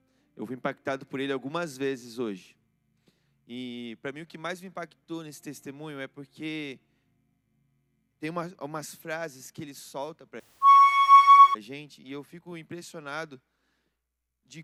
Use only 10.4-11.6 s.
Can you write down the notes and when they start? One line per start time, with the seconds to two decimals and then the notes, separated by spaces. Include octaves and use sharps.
10.63 C#6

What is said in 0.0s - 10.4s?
Eu fui impactado por ele algumas vezes hoje. E para mim o que mais me impactou nesse testemunho é porque tem umas, umas frases que ele solta para